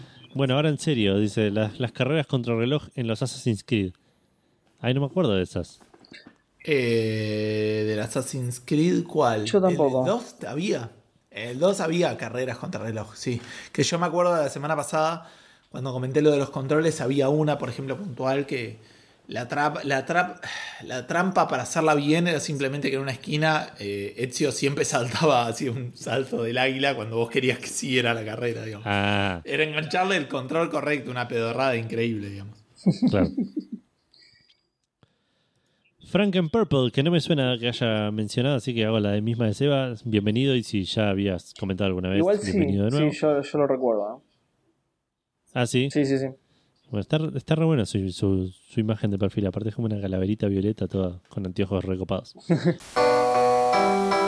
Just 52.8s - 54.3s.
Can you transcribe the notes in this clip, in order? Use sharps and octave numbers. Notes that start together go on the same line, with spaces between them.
B2 D4
B2
G3 E4
G3 E4